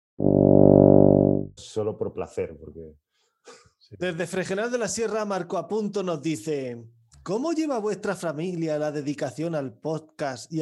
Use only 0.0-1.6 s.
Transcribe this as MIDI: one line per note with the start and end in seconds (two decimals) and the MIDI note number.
0.19 1.41 31